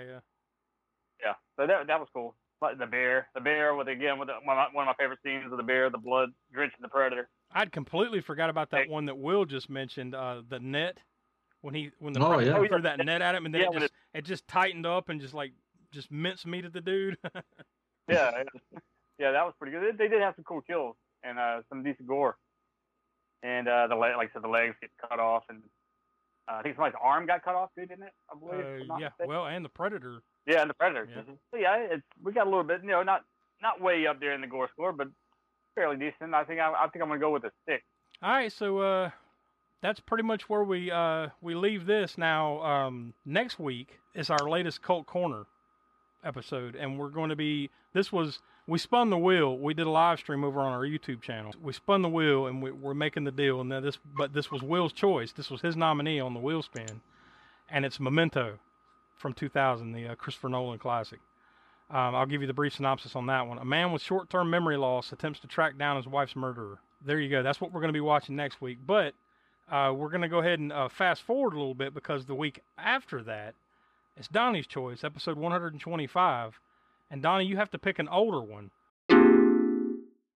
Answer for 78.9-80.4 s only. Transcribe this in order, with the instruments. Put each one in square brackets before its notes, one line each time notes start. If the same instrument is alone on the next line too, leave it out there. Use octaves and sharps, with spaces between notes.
[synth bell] A#3 C4 D4 F4 G4 G#4